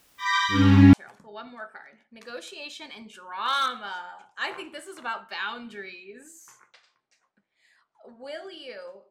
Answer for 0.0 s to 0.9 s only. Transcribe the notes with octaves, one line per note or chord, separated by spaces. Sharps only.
B5 D6 G6 A#6
G2 C#4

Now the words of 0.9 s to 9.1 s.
Here, I'll pull one more card. Negotiation and drama. I think this is about boundaries. Will you?